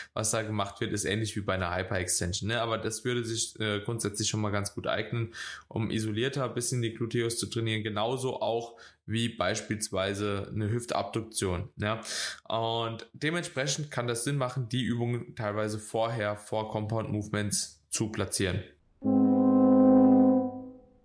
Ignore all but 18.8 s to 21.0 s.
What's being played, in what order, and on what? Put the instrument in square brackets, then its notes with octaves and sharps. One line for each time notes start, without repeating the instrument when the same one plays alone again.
[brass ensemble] G#2 B3 C4